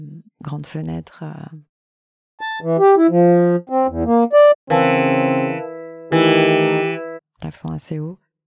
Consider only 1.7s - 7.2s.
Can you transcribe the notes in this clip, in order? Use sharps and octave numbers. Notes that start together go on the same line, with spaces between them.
A5
E3
G4
E4
F3
C4
E2
A#3
D5
C#3 E3 C4 A#4 F5 A5
D#3 E3 A3 E4 G4